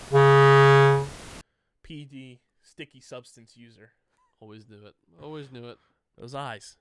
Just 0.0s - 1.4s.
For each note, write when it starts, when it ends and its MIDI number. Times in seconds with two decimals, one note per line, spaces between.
0.13 1.03 49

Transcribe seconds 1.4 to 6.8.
pd sticky substance user Always knew it. Always knew it. Those eyes.